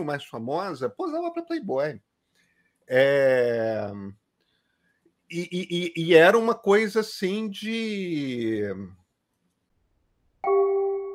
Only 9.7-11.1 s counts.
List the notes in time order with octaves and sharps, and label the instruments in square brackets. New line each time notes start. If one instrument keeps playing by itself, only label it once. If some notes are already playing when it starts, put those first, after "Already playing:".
[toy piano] G4 F5 G5